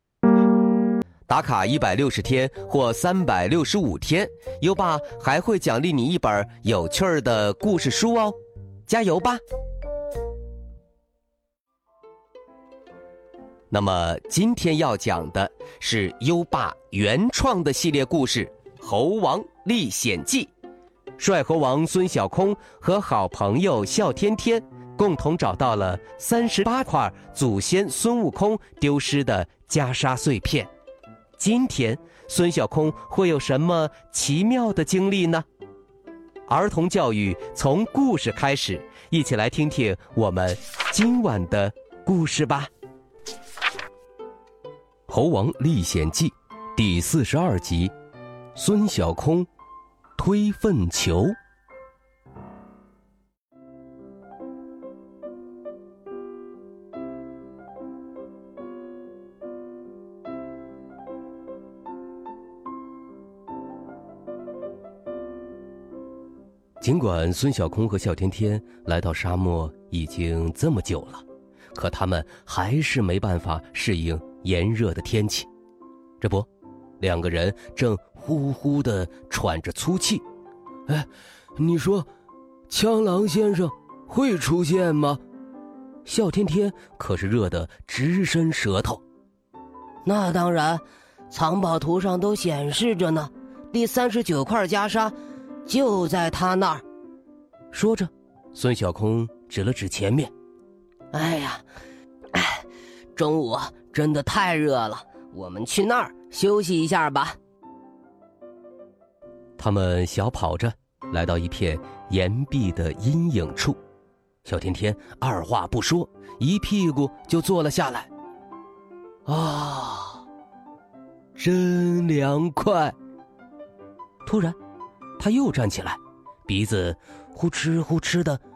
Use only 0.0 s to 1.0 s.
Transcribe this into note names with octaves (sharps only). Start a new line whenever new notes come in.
G3 A#3